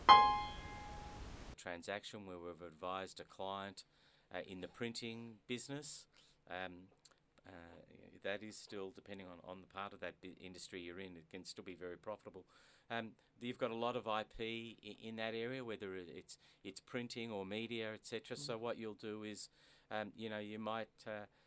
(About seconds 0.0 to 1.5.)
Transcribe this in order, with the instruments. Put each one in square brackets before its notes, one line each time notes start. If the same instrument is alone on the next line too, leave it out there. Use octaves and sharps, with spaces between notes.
[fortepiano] G#5 C6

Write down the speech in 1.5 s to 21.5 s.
transaction where we've advised a client uh, in the printing business. Um, uh, that is still depending on, on the part of that industry you're in. It can still be very profitable. Um, you've got a lot of IP in, in that area, whether it's it's printing or media, etc. So what you'll do is, um, you know, you might uh,